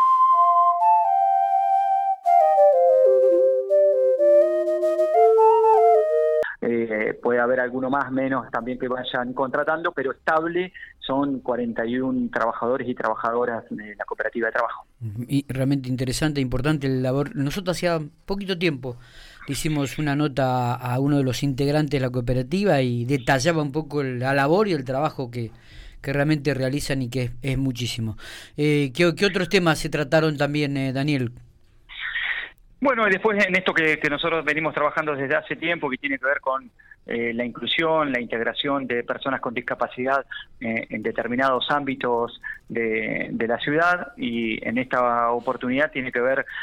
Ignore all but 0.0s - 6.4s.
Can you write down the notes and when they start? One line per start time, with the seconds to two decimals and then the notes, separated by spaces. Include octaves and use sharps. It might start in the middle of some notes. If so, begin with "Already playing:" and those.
Already playing: C6
0.33 F5
0.81 A5
1.05 G5
2.25 F5 G5
2.41 D#5
2.57 D5
2.73 C5 F5
2.89 D#5
3.05 G4
3.22 G4
3.30 F4
3.39 G4
3.70 D5
3.93 C5
4.18 F4 D5
4.42 D#5
4.66 D#5
4.81 D#5
4.98 D#5
5.14 A4 F5
5.38 A5
5.50 A#5
5.62 A5
5.74 G5
5.78 F5
5.95 D#5
6.10 A#4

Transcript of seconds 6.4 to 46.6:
eh, puede haber alguno más, menos también que vayan contratando, pero estable son 41 trabajadores y trabajadoras de la cooperativa de trabajo. Y realmente interesante, importante el labor. Nosotros hacía poquito tiempo hicimos una nota a uno de los integrantes de la cooperativa y detallaba un poco la labor y el trabajo que, que realmente realizan y que es, muchísimo. Eh, ¿qué, otros temas se trataron también, eh, Daniel? Bueno, y después en esto que, nosotros venimos trabajando desde hace tiempo, que tiene que ver con eh, la inclusión, la integración de personas con discapacidad eh, en determinados ámbitos de, la ciudad y en esta oportunidad tiene que ver